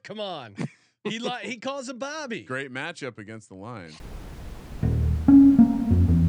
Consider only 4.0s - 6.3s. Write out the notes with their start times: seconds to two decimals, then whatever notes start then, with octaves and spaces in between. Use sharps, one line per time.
4.83 D#1
5.28 C#4
5.59 A#3
5.90 F2
6.08 E2